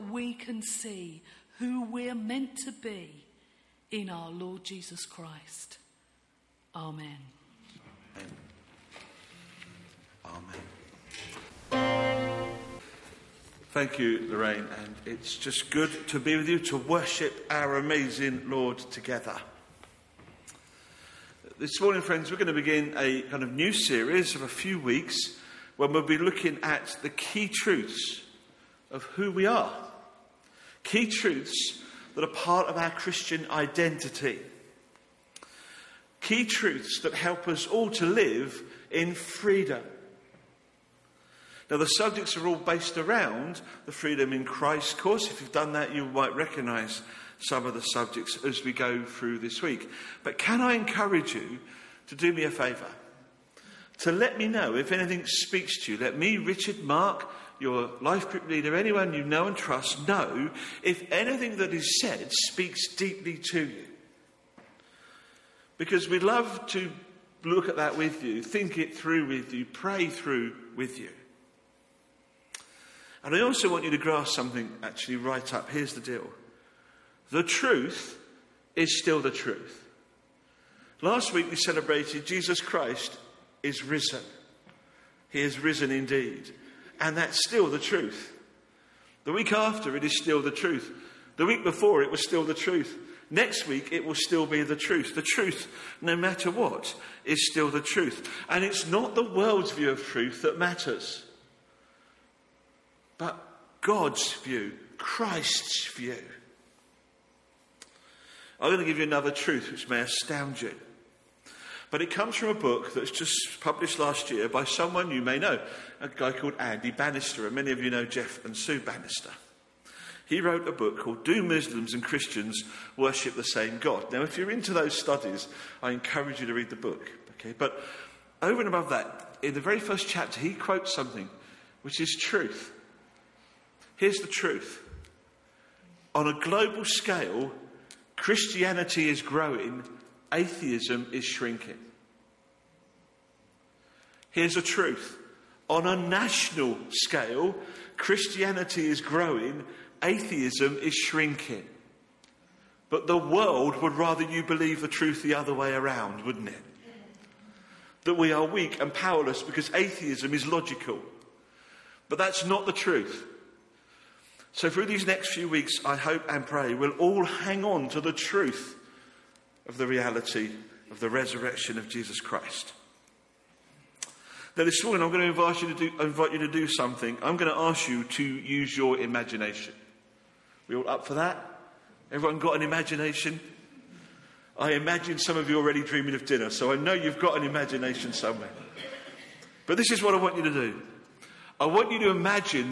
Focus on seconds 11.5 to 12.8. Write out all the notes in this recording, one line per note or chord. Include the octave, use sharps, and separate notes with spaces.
A#2 C4 C5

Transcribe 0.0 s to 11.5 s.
we can see who we're meant to be in our Lord Jesus Christ. Amen. Amen. Amen.